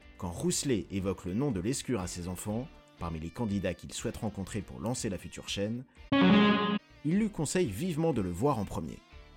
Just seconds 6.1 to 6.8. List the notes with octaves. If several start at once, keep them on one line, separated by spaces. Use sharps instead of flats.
C#4
F#3
G#3